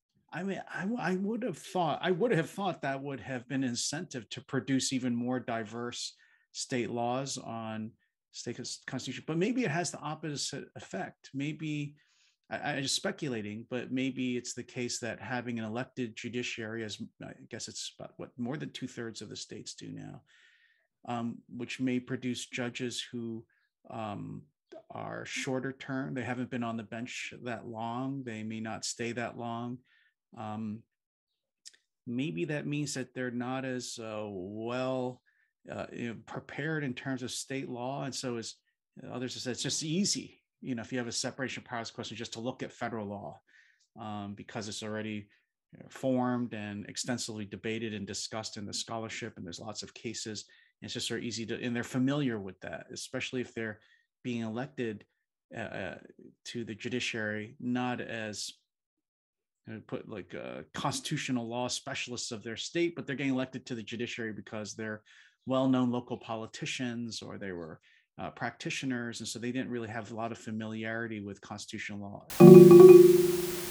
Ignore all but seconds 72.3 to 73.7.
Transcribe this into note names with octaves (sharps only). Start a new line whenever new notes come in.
D#3 F#3 A#3 F4
F#4
F4
F4
F#4
F4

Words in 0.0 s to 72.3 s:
I mean, I, I would have thought I would have thought that would have been incentive to produce even more diverse state laws on state constitution, but maybe it has the opposite effect. Maybe I, am just speculating, but maybe it's the case that having an elected judiciary, as I guess it's about what more than two thirds of the states do now, um, which may produce judges who um, are shorter term. They haven't been on the bench that long. They may not stay that long. Um, maybe that means that they're not as uh, well uh, you know, prepared in terms of state law, and so as others have said, it's just easy you know, if you have a separation of powers question, just to look at federal law um, because it's already formed and extensively debated and discussed in the scholarship, and there's lots of cases. it's just of easy to, and they're familiar with that, especially if they're being elected uh, uh to the judiciary, not as put like uh, constitutional law specialists of their state, but they're getting elected to the judiciary because they're well-known local politicians or they were uh, practitioners, and so they didn't really have a lot of familiarity with constitutional law